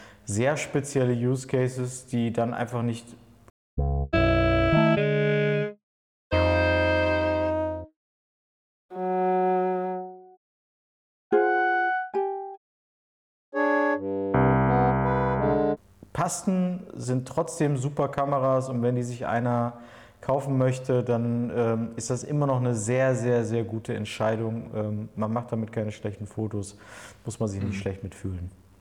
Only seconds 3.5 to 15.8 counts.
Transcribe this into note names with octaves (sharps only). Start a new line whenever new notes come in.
C#2
B1 F#2 E4
D#3 A3
D3 G#3
F2 G3 D#4 C5
F#3
F4 G#4 C5 F#5
G4 G#5
D4 G#4 C#5
G2
C2
B3
B4
D3 G#3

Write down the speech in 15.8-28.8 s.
passten, sind trotzdem super Kameras und wenn die sich einer kaufen möchte, dann ähm, ist das immer noch eine sehr, sehr, sehr gute Entscheidung. Ähm, man macht damit keine schlechten Fotos, muss man sich nicht schlecht mitfühlen.